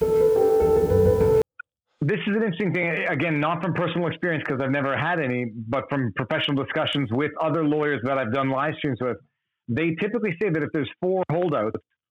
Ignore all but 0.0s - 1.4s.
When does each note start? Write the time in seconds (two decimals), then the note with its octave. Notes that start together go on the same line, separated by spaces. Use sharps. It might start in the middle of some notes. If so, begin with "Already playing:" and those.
0.01 E2 A4
0.20 B4
0.36 G4
0.41 A4
0.60 E2 A4
0.76 E2 A4
0.90 F#2 B4
1.05 A2 B4
1.20 C3 A4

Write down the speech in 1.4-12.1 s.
This is an interesting thing. Again, not from personal experience because I've never had any, but from professional discussions with other lawyers that I've done live streams with. They typically say that if there's four holdouts,